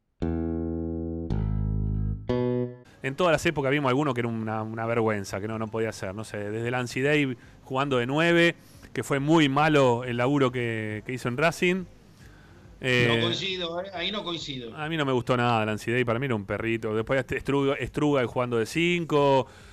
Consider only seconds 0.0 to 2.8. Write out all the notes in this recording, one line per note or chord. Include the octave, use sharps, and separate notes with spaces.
E2
G#1
B2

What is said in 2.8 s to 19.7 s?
en todas las épocas vimos alguno que era una, vergüenza, que no, no podía ser, no sé, desde Lancy Day jugando de 9, que fue muy malo el laburo que, hizo en Racing. no eh, coincido, eh, ahí no coincido. A mí no me gustó nada Lancy Day, para mí era un perrito. Después Estruga, Estruga jugando de 5.